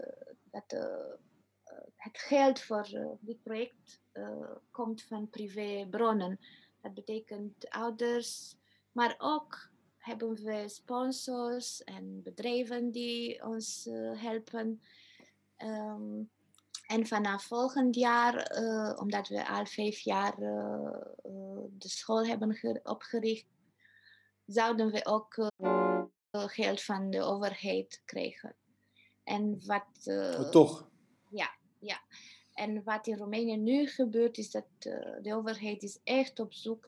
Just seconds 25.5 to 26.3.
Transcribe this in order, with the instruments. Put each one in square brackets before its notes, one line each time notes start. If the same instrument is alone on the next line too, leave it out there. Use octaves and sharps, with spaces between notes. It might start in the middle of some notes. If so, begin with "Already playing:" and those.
[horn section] F#3 A#3 D4 F4 G#4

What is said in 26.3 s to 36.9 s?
geld van de overheid krijgen. En wat. Oh, toch? Ja, ja. En wat in Roemenië nu gebeurt, is dat uh, de overheid is echt op zoek